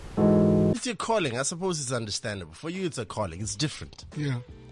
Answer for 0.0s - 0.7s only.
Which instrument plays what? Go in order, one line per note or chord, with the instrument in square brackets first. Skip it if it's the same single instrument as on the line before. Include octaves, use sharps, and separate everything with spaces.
[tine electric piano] G#2 E3 G#3 F#4 A4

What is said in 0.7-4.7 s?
it's your calling. I suppose it's understandable. For you, it's a calling. It's different. Yeah.